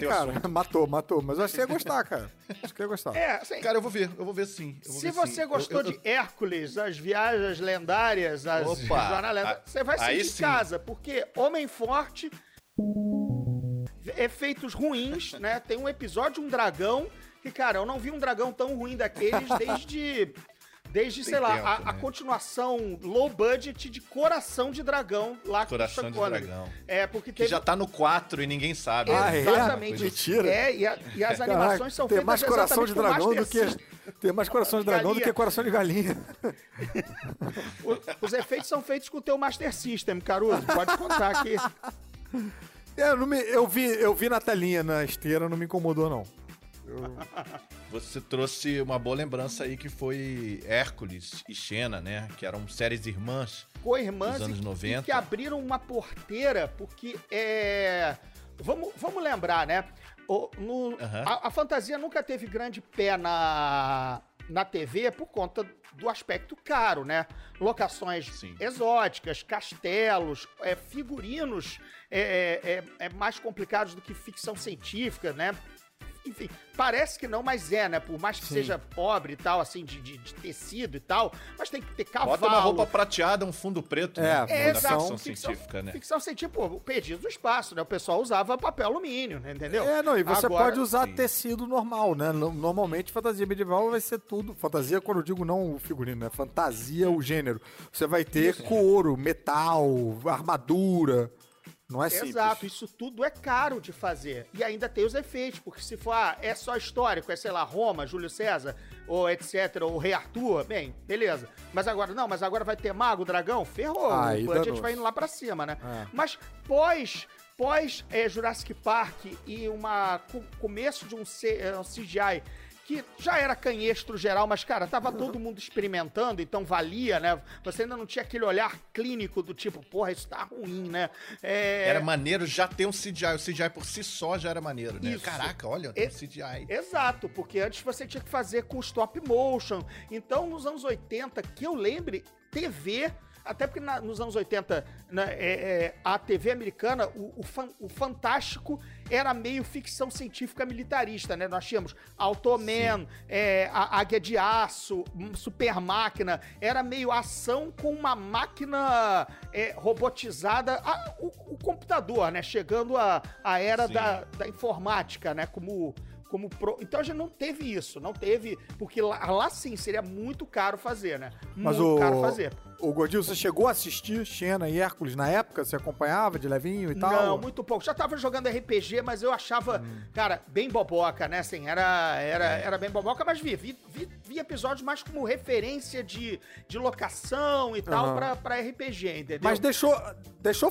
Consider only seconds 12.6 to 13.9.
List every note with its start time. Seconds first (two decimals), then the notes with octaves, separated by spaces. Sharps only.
12.78 G#3
12.96 G#3
13.12 C#4
13.29 B2
13.47 B2
13.63 B2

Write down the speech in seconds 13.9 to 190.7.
efeitos ruins, né? Tem um episódio de um dragão que, cara, eu não vi um dragão tão ruim daqueles desde. Desde, sei lá, tempo, a, a né? continuação low budget de Coração de Dragão lá Coração com o de. Dragão. É, porque Que teve. já tá no 4 e ninguém sabe. Ah, né? é? Exatamente. Mentira. É, e, a- e as Caraca, animações são tem feitas mais coração de dragão do que tem mais coração de dragão do Galinha. que coração de galinha. O- Os efeitos são feitos com o teu Master System, Caruso. Pode contar aqui. É, eu, não me- eu vi, eu vi na telinha na esteira, não me incomodou não. Você trouxe uma boa lembrança aí que foi Hércules e Xena, né? Que eram séries irmãs. Co-irmãs Dos anos e- 90. e que abriram uma porteira, porque é. Vamos, vamos lembrar, né? O- no- Aham. a, a fantasia nunca teve grande pé na, na TV por conta do aspecto caro, né? Locações Sim. exóticas, castelos, é, figurinos é, é, é mais complicados do que ficção científica, né? Enfim, parece que não, mas é, né? Por mais que seja pobre e tal, assim, de, de- de tecido e tal, mas tem que ter cavalo. Bota uma roupa prateada, um fundo preto, É, né? É, exato. ficção científica, né? Ficção científica, pô, perdido do espaço, né? O pessoal usava papel alumínio, né? entendeu? É, não, e você Agora- pode usar sim. tecido normal, né? No- Normalmente, fantasia medieval vai ser tudo. Fantasia, quando eu digo não o figurino, né? Fantasia, o gênero. Você vai ter couro, metal, armadura. Não é simples. Exato, isso tudo é caro de fazer. E ainda tem os efeitos, porque se for, ah, é só histórico, é, sei lá, Roma, Júlio César, ou etc., ou Rei Arthur, bem, beleza. Mas agora, não, mas agora vai ter Mago, Dragão, ferrou. Aí o budget vai indo lá pra cima, né? É. Mas pós, pós é, Jurassic Park e uma co- começo de um, C- é, um CGI que já era canhestro geral, mas, cara, tava todo mundo experimentando, então valia, né? Você ainda não tinha aquele olhar clínico do tipo, porra, isso tá ruim, né? É, Era maneiro já ter um CGI. O CGI por si só já era maneiro, né? Isso. Caraca, olha, tem E- um CGI. Exato, porque antes você tinha que fazer com stop motion. Então, nos anos 80, que eu lembre, TV. Até porque na- nos anos 80, né, é, é, a TV americana, o, o fan- o Fantástico era meio ficção científica militarista, né? Nós tínhamos Automan, é, a Águia de Aço, um Super Máquina. Era meio ação com uma máquina é, robotizada. a- o, o computador, né? Chegando à a, era Sim. da, da informática, né? Como como pro... Então a gente não teve isso, não teve, porque lá, lá sim seria muito caro fazer, né? Mas muito o, caro fazer. o Gordinho, você chegou a assistir Xena e Hércules na época? Você acompanhava de levinho e tal? Não, muito pouco. Já tava jogando RPG, mas eu achava, cara, bem boboca, né? Assim, era, era, era bem boboca, mas vi, vi, vi, vi episódios mais como referência de, de locação e tal Aham. pra, pra RPG, entendeu? Mas deixou, deixou